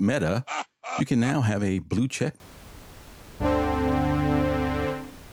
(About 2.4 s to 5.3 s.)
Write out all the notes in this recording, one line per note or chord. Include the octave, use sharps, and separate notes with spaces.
G1 D2 D3 C4 D4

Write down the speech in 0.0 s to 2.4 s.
Meta, you can now have a blue check